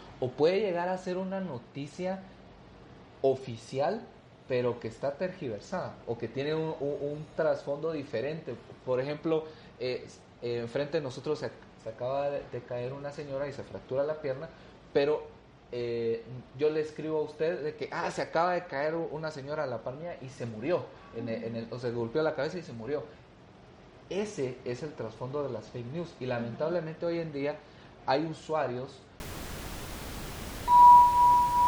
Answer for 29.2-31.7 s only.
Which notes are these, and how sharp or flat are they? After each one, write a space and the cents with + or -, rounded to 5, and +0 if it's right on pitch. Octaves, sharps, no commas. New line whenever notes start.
B5 -25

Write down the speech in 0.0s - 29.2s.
o puede llegar a ser una noticia oficial pero que está tergiversada o que tiene un, trasfondo diferente. Por ejemplo, eh, enfrente de nosotros se, acaba de, caer una señora y se fractura la pierna, pero eh, yo le escribo a usted de que, ah, se acaba de caer una señora a la par y se murió, en el, o se golpeó la cabeza y se murió. Ese es el trasfondo de las fake news y lamentablemente hoy en día hay usuarios